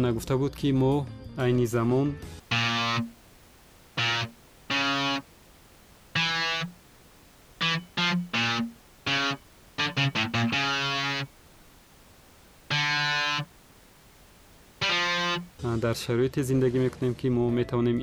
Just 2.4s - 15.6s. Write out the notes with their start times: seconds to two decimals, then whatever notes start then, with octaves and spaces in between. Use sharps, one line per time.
2.52 A#2
3.98 A#2
4.71 C#3
6.16 E3
7.62 E3
7.98 F3
8.34 A#2
9.07 C#3
9.80 D3
9.98 C#3
10.16 A2
10.34 A#2
10.53 C#3
12.71 D3
14.82 G3
14.89 F3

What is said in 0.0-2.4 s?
нагуфта буд ки мо айни замон